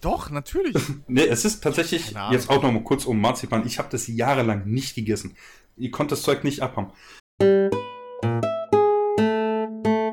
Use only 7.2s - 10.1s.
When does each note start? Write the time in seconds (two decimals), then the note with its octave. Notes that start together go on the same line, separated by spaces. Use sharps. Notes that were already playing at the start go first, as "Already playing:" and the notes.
7.40 G3
7.72 B4
8.23 A#2
8.43 E5
8.73 G#4
9.18 A3
9.85 A3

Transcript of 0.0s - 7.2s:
Doch, natürlich. Nee, es ist tatsächlich, jetzt auch noch mal kurz um Marzipan. Ich habe das jahrelang nicht gegessen. Ich konnte das Zeug nicht abhaben.